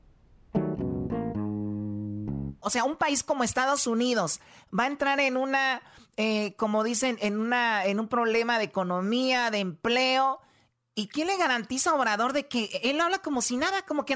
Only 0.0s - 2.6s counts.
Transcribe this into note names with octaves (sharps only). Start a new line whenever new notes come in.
D#3 F#3 G3 A3
C#2 F#2 B2
A1 A#3
G#2
C#2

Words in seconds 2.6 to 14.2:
O sea, un país como Estados Unidos va a entrar en una, eh, como dicen, en una, en un problema de economía, de empleo ¿Y quién le garantiza a Obrador de que él habla como si nada, como que